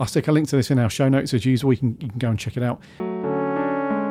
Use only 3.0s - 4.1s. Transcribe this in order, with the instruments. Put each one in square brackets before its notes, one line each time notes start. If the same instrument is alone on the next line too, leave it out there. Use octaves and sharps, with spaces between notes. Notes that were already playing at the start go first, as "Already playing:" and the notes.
Already playing: [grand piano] F#3 A3
[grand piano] D3 [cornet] C#4
[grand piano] D4
G#3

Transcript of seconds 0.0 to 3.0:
I'll stick a link to this in our show notes as usual. You can, you can go and check it out.